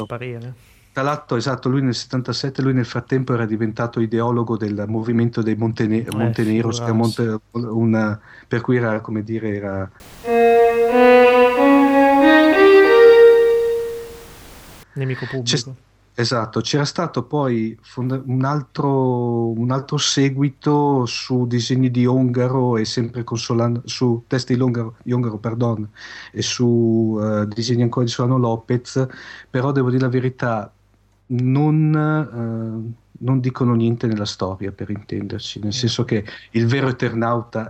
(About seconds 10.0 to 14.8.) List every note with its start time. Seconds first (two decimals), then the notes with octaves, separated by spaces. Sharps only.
10.25 A#3
10.91 B3
11.57 C#4
11.89 C#4
12.22 D#4
12.55 G4
12.87 A#4